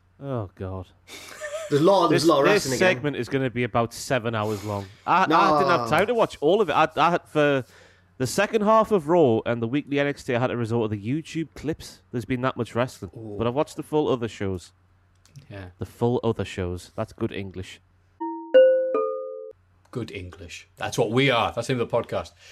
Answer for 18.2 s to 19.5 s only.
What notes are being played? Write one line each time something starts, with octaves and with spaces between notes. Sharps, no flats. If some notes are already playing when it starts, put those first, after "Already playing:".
Already playing: E4
C5
A4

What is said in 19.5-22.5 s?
good English. That's what we are. That's the name of the podcast.